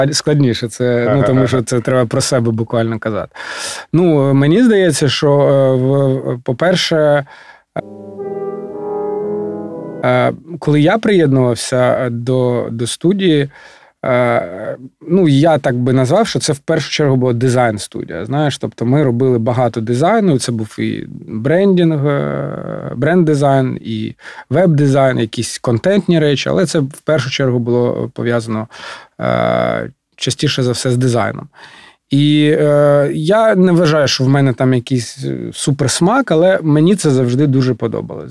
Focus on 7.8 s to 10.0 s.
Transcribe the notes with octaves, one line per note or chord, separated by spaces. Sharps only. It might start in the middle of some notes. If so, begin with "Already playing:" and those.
Already playing: G#2 G3
E2 B2 G#3 G4
D#2 D#3 G3 G#4
G#2 E3 G#3
D#2 C#3 E3 G3 B4